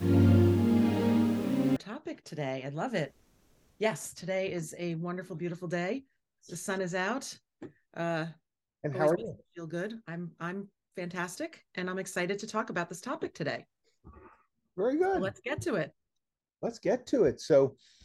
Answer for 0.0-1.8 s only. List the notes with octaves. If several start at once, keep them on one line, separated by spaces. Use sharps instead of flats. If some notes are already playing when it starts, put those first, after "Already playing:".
Already playing: G2 F3 A#3 C#4 F4
G#2 G3 A#3 D#4 G#4
C#3 G3 C4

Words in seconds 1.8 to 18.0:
topic today. I love it. Yes, today is a wonderful, beautiful day. The sun is out. Uh and how are you? Feel good. I'm I'm fantastic, and I'm excited to talk about this topic today. Very good. So let's get to it. Let's get to it. So,